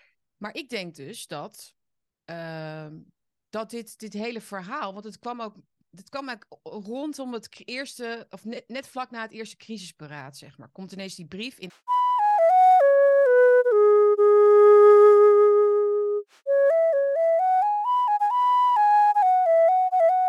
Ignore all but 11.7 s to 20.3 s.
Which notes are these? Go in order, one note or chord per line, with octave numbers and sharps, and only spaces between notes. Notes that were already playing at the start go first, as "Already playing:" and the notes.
B5
G#5
E5
F#5
C#5
B4
B4
G#4
G#4
C#5
E5
C#5
E5
F#5
G#5
B5
G#5
G#5
B5
G#5
G#5
F#5
E5
F#5
F#5
E5
F#5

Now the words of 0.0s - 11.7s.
Maar ik denk dus dat uh, dat dit, dit hele verhaal, want het kwam ook, het kwam ook rondom het eerste, of net, net vlak na het eerste crisisberaad, zeg maar, komt ineens die brief in